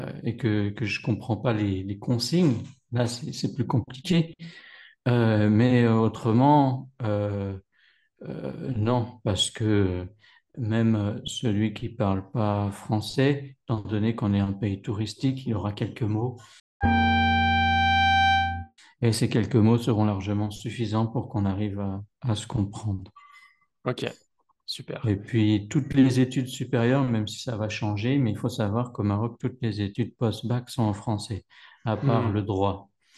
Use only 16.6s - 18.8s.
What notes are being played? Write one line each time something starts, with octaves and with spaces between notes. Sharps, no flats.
F2 A#3 G5